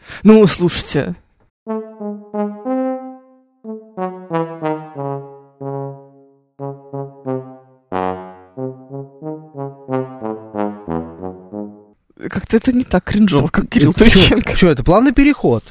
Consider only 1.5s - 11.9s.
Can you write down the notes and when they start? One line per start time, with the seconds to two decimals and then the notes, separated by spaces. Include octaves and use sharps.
1.67 A3
2.00 G#3
2.34 G#3
2.65 C4
3.64 A3
3.97 F#3
4.31 E3
4.62 D#3
4.96 C#3
5.61 C#3
6.60 C#3
6.93 C#3
7.26 C3
7.92 F#2
8.57 C3
8.90 C#3
9.22 D#3
9.55 C#3
9.89 C3
10.21 A2
10.54 G#2
10.87 E2
11.20 F#2
11.52 G#2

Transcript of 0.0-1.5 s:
Ну, слушайте,